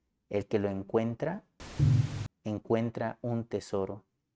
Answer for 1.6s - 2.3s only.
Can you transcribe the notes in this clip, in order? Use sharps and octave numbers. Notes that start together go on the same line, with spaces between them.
G#2 B2 D3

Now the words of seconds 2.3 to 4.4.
encuentra un tesoro.